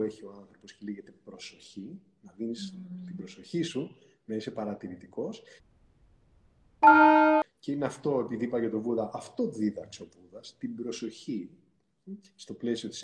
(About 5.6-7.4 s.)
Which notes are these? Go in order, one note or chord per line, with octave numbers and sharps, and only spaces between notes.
D#4 A5 F6